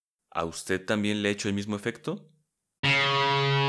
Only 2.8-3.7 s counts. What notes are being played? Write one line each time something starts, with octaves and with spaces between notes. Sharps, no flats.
C#3